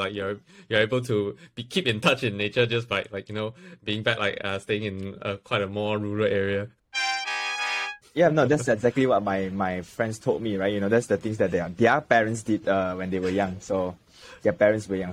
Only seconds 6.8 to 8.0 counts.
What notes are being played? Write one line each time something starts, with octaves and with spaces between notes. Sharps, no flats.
C4 F4 G5
B3 D#4 G4 G#5
G3 B3 D#4 G4